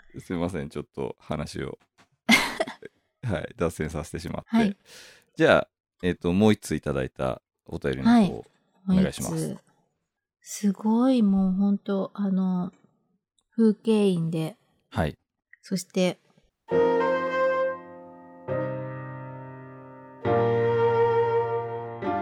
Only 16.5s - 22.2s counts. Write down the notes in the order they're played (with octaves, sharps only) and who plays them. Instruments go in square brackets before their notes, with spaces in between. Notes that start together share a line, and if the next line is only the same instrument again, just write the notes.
[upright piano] F3 C4 D#4 [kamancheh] A#4
[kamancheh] C5
C5
[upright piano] C3 G3 C4 D#4
[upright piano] A#2 G3 D4 F4 [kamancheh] A#4
[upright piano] G3 D4 F4